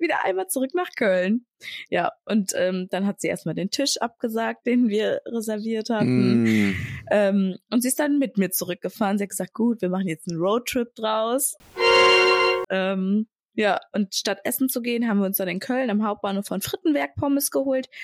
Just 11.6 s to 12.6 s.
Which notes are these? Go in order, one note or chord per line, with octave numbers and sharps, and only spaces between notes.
F#4 A#4 C5 C#5 C6 F6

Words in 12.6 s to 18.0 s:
Ähm, ja, und statt essen zu gehen, haben wir uns dann in Köln am Hauptbahnhof von Frittenwerk Pommes geholt,